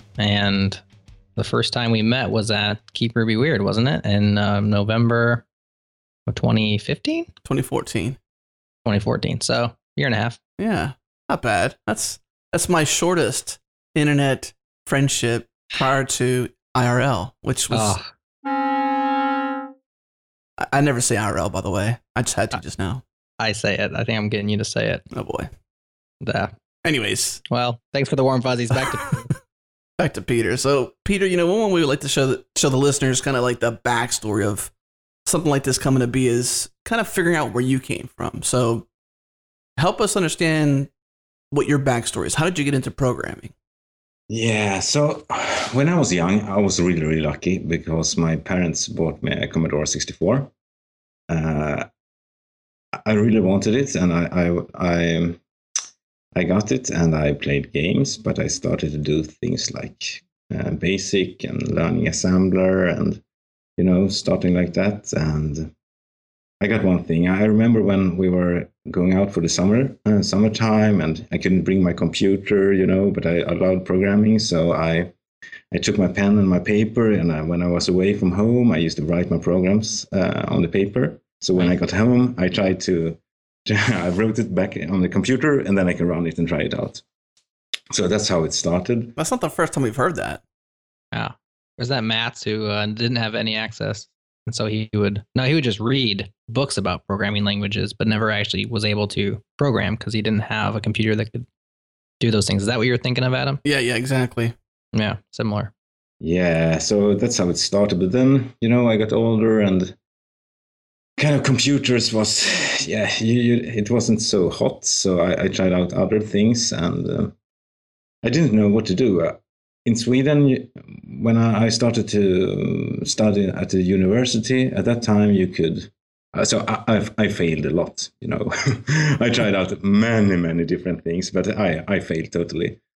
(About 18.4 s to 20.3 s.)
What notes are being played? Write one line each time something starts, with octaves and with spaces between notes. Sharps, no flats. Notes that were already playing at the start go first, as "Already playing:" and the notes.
C4 C#4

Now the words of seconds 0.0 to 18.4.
and the first time we met was at Keep Ruby Weird, wasn't it? In um, November of 2015, 2014, 2014. So year and a half. Yeah, not bad. That's that's my shortest internet friendship prior to IRL, which was oh.